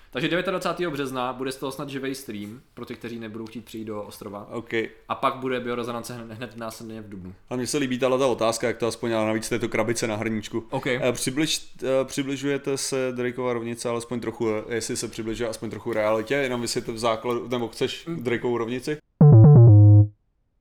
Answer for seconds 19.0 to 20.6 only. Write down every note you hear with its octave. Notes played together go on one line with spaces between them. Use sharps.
D3
A2
D3
A#2
G#2